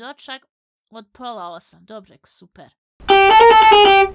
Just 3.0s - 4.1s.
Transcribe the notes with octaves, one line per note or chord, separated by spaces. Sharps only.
G4
A4
A#4
A4
A4
G#4
G4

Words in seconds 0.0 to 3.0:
dočak? Od pola osam. Dobro, super.